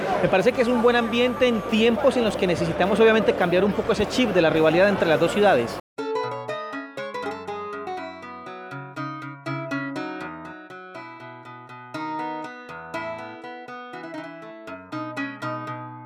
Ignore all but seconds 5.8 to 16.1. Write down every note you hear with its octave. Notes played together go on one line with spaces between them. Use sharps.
C#4 A4
B4
B2
C#5
A3 D#5
C#4
G#3 C#5
B4
F#2 G#4
A4
G#3 G#4
F#2
F#4
F#2 E4
B3
F#3
C#3
C#3 D#4
C#3
C#3 E4
C#3 C#4
F#3 D#4
E2
F#3
F#3
B2 E4
B2
B2
B2
D#3 D#4
B3
B3
E2
A2 E4
B3
B3
B3
E3 F#4
E4
E3 D#4
E4
A3
F#2
B2 D#4
G#3 C#4
B2 D#4
B2